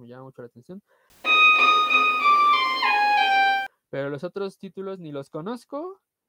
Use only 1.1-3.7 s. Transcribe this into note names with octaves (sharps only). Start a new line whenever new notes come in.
D#6
D#6
D#6
D6
C6
G#5
G5